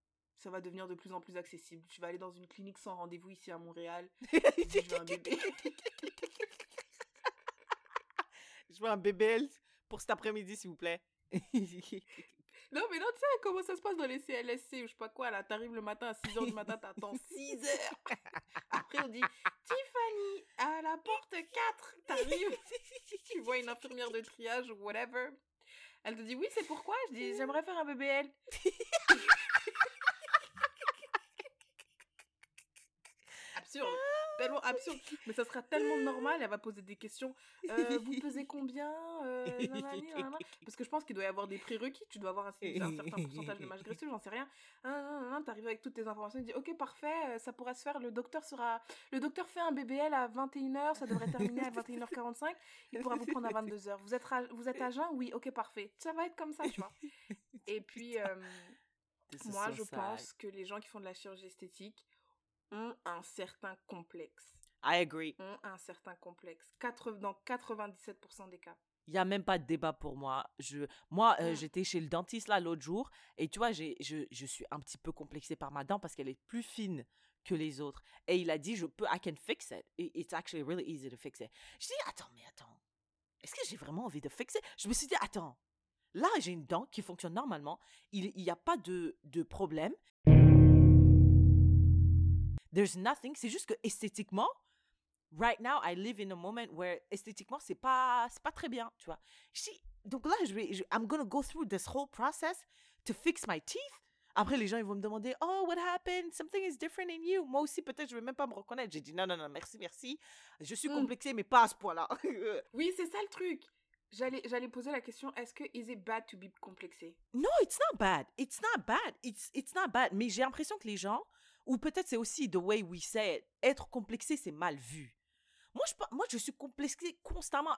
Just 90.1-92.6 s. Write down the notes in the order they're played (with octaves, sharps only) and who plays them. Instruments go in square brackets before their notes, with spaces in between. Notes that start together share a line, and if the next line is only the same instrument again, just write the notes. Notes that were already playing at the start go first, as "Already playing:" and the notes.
[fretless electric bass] F1 B2 D#3